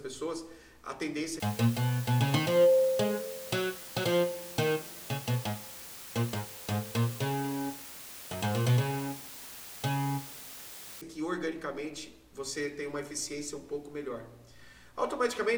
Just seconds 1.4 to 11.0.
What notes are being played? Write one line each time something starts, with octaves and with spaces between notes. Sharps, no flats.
G#2
A#2
B2
B2
C#3
D#3
F3
G#3
F#3
F#3
F3
D#3
C#3
B2
G#2
A#2
G#2
G#2
A#2
C#3
F#2
G#2
A#2
B2
C#3
C#3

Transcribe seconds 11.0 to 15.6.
é que organicamente você tenha uma eficiência um pouco melhor. Automaticamente,